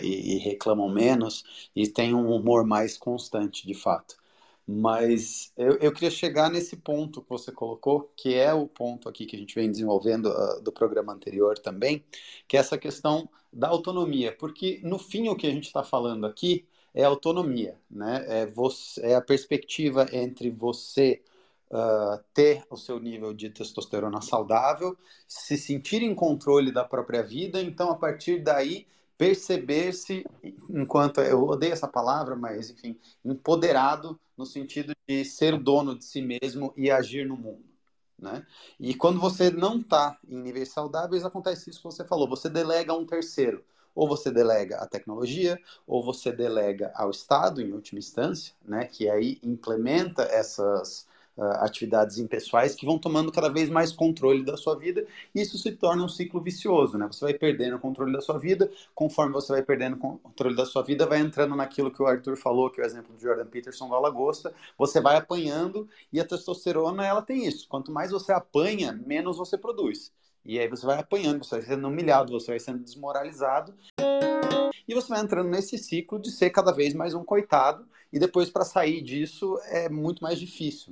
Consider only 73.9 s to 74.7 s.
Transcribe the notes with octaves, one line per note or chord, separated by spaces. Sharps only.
C#4
D#4
C4
C#4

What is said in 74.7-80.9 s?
e você vai entrando nesse ciclo de ser cada vez mais um coitado. E depois, para sair disso, é muito mais difícil.